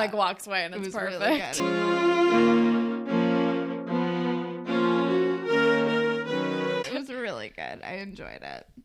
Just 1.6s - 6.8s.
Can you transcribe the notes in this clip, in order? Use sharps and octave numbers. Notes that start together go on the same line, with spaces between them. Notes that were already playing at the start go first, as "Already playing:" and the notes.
Already playing: F3 G#3 C#4 F4
D#3 A#3 C#4
F3 A#3 C#4
F3 B3
F3 A#3 C#4 F4
F#4
D#3 A#3 C#4 A#4
A#4
D#3 F#3 C#4 B4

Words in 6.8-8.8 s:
It was really good. I enjoyed it.